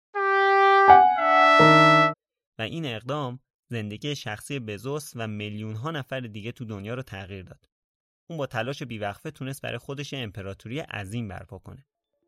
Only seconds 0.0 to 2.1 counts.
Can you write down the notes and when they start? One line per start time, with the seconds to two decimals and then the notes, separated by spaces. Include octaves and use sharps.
0.15 G4
0.88 F#5 G#5
1.18 D4 E5
1.59 D#3 A#4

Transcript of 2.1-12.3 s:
و این اقدام زندگی شخصی بزوس و میلیون ها نفر دیگه تو دنیا رو تغییر داد. اون با تلاش بیوقفه تونست برای خودش امپراتوری عظیم برپا کنه.